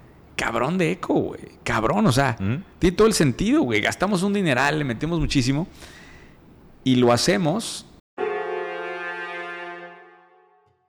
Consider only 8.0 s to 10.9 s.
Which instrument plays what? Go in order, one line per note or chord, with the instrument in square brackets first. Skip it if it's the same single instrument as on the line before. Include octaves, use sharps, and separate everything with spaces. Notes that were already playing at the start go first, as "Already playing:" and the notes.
[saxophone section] F3 [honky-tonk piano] F#4 G#4 A4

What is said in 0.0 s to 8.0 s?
cabrón de eco, güey. Cabrón, o sea, ¿Mm? tiene todo el sentido, güey. Gastamos un dineral, le metemos muchísimo y lo hacemos,